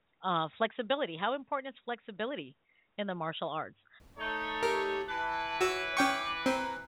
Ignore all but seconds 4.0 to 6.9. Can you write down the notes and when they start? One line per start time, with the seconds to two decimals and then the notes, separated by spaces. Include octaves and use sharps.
4.18 A3 D#4 C#5
4.63 G4 A#4
5.09 E3 B4 A5
5.61 F#4 C#5 E6
5.97 C#4 G5 C#6 D6
6.46 C4 A#5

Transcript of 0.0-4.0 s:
Uh, flexibility. How important is flexibility in the martial arts?